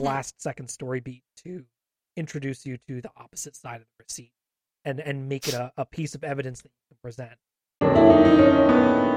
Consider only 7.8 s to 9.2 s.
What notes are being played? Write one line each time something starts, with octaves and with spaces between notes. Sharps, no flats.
F2 D3 F#3 A#3 D4
E4
D#4
D#4
C#4
B3